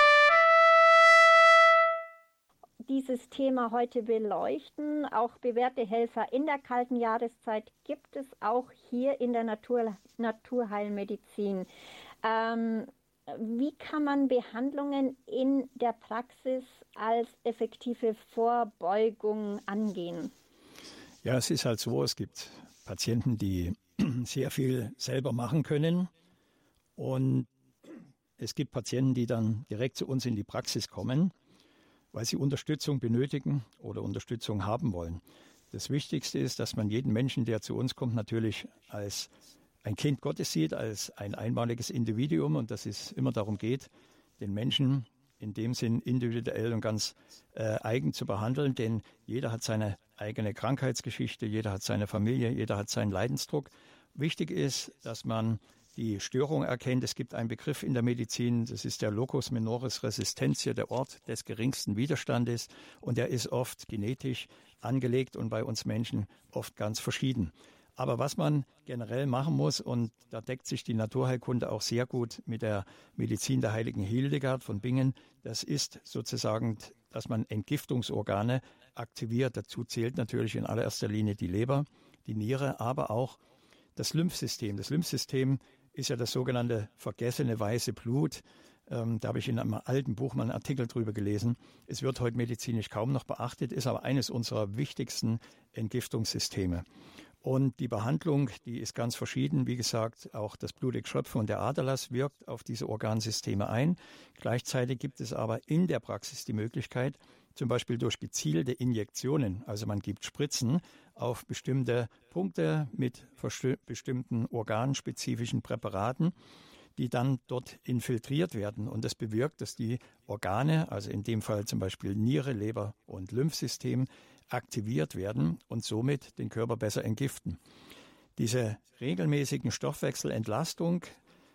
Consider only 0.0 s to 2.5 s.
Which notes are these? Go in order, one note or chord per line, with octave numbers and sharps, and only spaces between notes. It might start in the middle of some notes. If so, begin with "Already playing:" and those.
Already playing: D5
E5